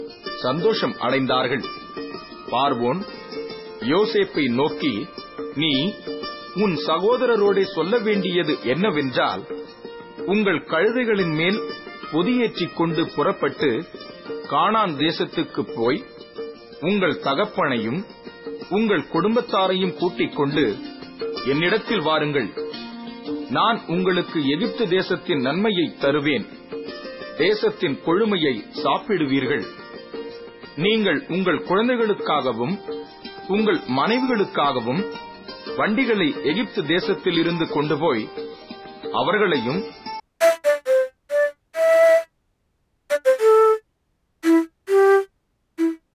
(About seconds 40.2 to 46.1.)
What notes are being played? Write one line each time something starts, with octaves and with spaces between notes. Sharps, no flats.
E5
D5
C5
D5
E5
D5
C5
A4
E4
G4
E4